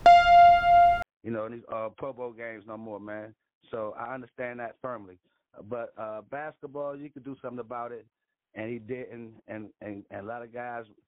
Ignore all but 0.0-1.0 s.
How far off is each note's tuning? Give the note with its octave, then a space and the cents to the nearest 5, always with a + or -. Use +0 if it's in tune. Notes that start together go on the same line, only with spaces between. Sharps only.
F5 -5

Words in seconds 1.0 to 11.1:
You know, in these uh, Pro Bowl games no more, man. So I understand that firmly. But uh, basketball, you could do something about it, and he didn't. And and, and a lot of guys